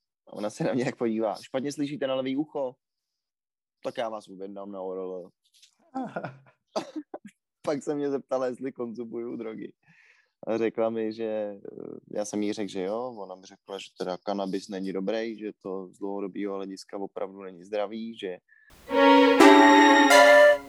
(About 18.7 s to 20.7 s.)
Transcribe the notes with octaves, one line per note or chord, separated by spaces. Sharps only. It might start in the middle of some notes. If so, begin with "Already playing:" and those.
C#4 A#4 B4
C#4 D4 E4 G4 G#4 A#6
D5 F5 B5 C7